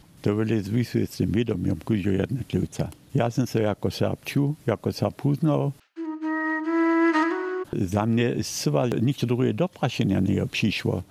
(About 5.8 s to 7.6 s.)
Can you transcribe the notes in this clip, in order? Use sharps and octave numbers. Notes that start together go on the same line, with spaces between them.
E4
D#4
D#4
E4
D#4
E4
F#4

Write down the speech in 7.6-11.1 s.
Za mnie chyba nikt drugie dopraszenia nie przyszło.